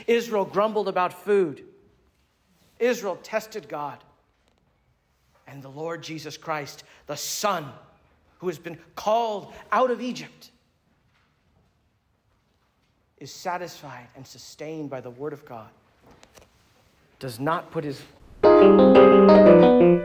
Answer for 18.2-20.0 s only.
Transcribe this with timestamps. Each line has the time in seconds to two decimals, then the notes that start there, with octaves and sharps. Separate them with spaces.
18.43 D#4 F4 G#4
18.61 G3
18.79 C4
18.95 G3 G#4 C5
19.12 G3
19.28 D#4
19.35 D#5
19.46 F3 B4 D5
19.63 B3
19.80 F3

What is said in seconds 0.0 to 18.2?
Israel grumbled about food. Israel tested God. And the Lord Jesus Christ, the Son, who has been called out of Egypt, is satisfied and sustained by the Word of God, does not put his,